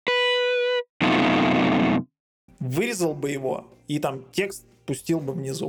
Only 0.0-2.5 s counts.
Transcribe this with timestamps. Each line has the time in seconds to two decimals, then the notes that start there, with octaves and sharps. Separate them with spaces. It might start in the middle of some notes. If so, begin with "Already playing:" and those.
0.08 B4
1.01 F#2 C3 A3 B3 D#4 F4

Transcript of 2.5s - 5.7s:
Вырезал бы его и там текст пустил бы внизу.